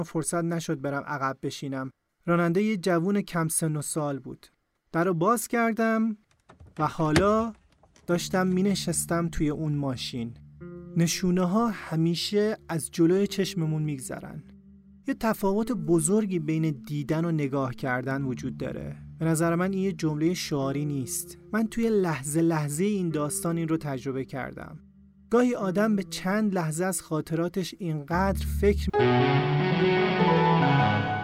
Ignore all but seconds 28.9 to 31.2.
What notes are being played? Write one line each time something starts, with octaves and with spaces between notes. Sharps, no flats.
G#4
B2 F#4
C#3
D3
F#3
E3
F#3 F#4
G#3
F#3
E3 A4
B4
A4
C#3 F#5
G#5
G#2 F#5